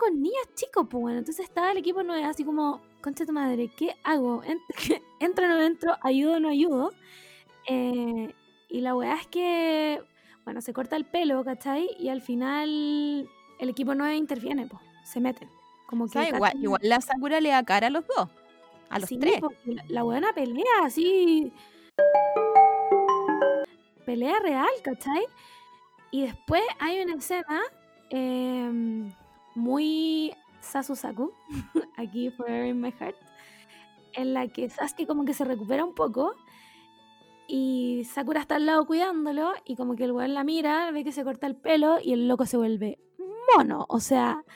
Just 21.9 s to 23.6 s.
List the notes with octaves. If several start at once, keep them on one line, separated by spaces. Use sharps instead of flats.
D5
G#5
A4
G5
G4
C6
D#4
C#5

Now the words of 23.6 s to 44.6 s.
pelea real, ¿cachai? Y después hay una escena em, muy Sasusaku, aquí Forever in My Heart, en la que Sasuke como que se recupera un poco y Sakura está al lado cuidándolo y como que el weón la mira, ve que se corta el pelo y el loco se vuelve mono, o sea,